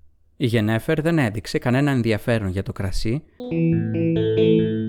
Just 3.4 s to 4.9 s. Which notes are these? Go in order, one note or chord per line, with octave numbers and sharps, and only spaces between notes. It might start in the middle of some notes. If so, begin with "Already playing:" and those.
Already playing: B3
E3
A2
E3
A2 A3
E3 A3
A2